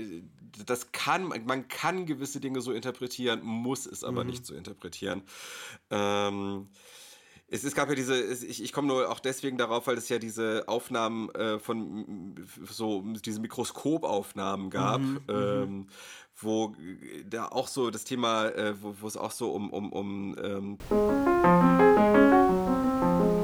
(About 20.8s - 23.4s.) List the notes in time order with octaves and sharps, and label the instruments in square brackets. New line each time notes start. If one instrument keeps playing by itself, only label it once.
[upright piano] G#3
C#4
F4
F3
C4
G#4
G#3
C#4
F#4
F#3
C4
C4
F3
G#3